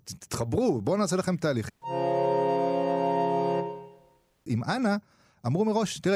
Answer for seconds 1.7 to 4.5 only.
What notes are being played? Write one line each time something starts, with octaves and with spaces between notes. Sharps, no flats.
C#3 F3 A#5